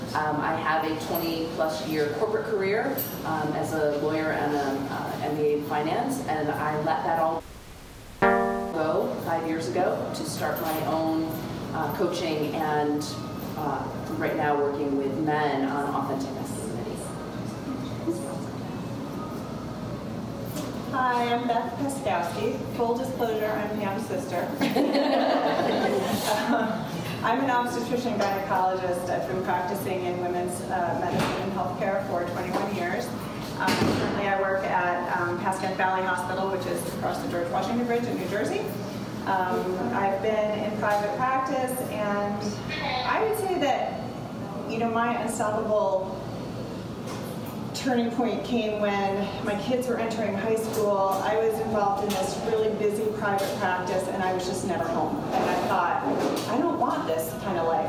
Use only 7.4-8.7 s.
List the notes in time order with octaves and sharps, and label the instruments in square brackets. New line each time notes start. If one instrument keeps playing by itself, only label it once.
[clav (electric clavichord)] G3 A#3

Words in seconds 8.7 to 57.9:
go five years ago to start my own uh, coaching and uh, right now working with men on authentic masculinity. Hi, I'm Beth Paskowski. Full disclosure, I'm Pam's sister. I'm an obstetrician gynecologist. I've been practicing in women's uh, medicine and healthcare for 21 years. Um, currently, I work at um, Pascack Valley Hospital, which is across the George Washington Bridge in New Jersey. Um, I've been in private practice, and I would say that, you know, my unstoppable turning point came when my kids were entering high school. I was involved in this really busy private practice and I was just never home. And I thought, I don't want this kind of life.